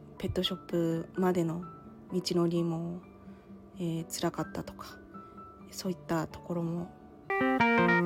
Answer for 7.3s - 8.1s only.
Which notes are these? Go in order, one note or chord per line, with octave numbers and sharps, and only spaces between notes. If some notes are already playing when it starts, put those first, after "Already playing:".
Already playing: G4
C4
A#3 A#4
F3 C5
A#4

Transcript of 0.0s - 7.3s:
ペットショップまでの道のりも、えー、辛かったとかそういったところも